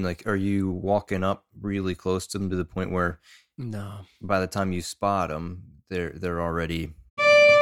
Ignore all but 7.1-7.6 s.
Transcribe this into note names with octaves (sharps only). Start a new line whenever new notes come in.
D5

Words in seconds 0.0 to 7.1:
Like, are you walking up really close to them to the point where no, by the time you spot them, they're they're already